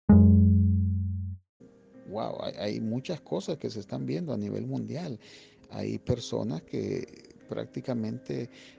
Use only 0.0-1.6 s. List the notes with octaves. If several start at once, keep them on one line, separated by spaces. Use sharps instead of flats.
F#2 G#3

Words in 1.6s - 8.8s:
Wow, hay, muchas cosas que se están viendo a nivel mundial. Hay personas que prácticamente